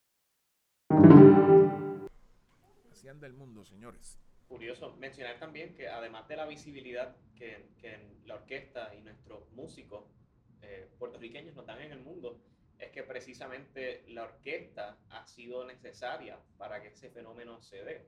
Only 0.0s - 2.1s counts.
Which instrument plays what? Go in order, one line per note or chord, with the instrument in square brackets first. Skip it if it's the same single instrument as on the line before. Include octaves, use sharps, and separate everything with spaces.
[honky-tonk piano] D#3
G2
E3
D3
G3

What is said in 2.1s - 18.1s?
Así anda el mundo, señores. Curioso mencionar también que además de la visibilidad que, la orquesta y nuestros músicos eh, puertorriqueños nos dan en el mundo, es que precisamente la orquesta ha sido necesaria para que ese fenómeno se dé.